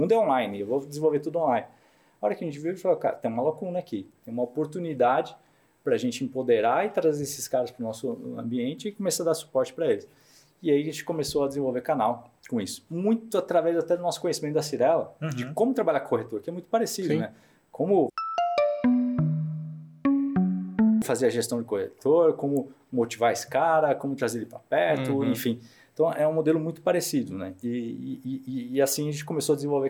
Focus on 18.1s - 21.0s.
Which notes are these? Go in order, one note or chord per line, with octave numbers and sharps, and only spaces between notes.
E6
F5
D5
B3
D#3
C#4
F#3
A3